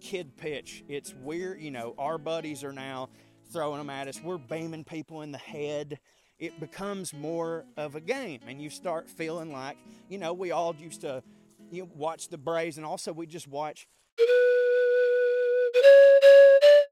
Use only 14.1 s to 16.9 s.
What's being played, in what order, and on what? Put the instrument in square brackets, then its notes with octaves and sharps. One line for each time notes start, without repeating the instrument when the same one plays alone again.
[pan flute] A#4
B4
B4
C#5
C#5
D5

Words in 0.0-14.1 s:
kid pitch. It's weird, you know, our buddies are now throwing them at us. We're beaming people in the head. It becomes more of a game and you start feeling like, you know, we all used to you know, watch the Braves and also we just watch